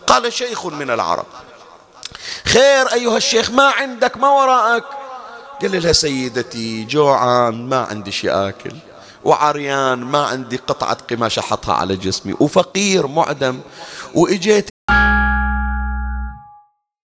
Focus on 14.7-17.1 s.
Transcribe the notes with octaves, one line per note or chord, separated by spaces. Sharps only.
B1 G#3 G#5 D6 F6 F#6 G#6